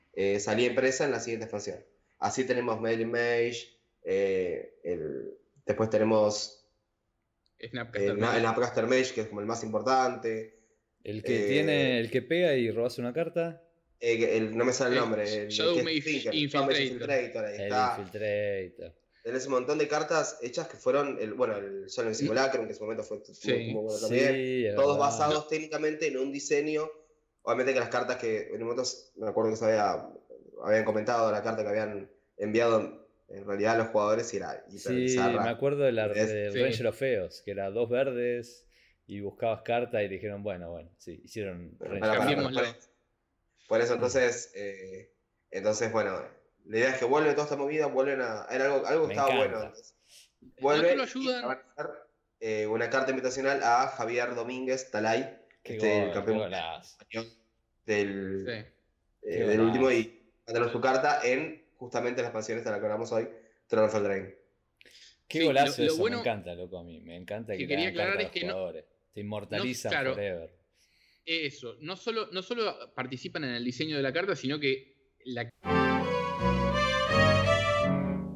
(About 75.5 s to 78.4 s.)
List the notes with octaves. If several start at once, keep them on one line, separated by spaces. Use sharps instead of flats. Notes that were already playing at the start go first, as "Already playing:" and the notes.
F2 D3 F#3 A3 C4 G4 A4
B4 C#5
C2 A#2 F#3 B4 C#5
C5 D5
A1 G2 D3 G3 A#3 C#5 D#5
D5 E5
D#2 C#3 F#3